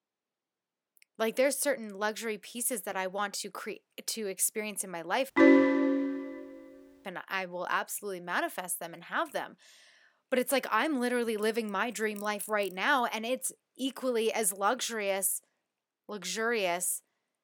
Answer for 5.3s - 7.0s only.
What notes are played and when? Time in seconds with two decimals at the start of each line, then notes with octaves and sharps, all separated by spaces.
5.36 C#4 E4 F#4 C5 D5